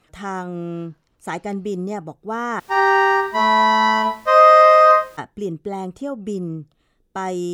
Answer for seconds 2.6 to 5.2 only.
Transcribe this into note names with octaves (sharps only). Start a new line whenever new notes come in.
G4 A#5
A3 B5
C5 D#5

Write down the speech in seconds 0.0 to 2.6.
ทางสายการบินเนี่ยบอกว่า